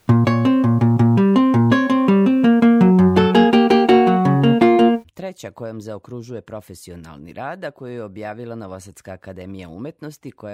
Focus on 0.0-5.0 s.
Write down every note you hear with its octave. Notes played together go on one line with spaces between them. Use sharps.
A#2
A#2 C#5
C4
A#2
A#2
A#2
G3
C4
A#2
C4 C#5
C4
G3
C4
A#3
A#3
F#3
F#2
F#3 A4
A#3 G#4
A#3 G4
A#3 G4
A#3 F#4
F#3
C#3
A#3
A#3 F4
A#3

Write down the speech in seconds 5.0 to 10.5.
treća kojom zaokružuje profesionalni rad, a koju je objavila Novosadska akademija umetnosti koja